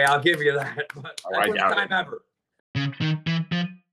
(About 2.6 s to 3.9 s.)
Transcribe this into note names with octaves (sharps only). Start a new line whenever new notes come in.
C#3
D#3
E3
F3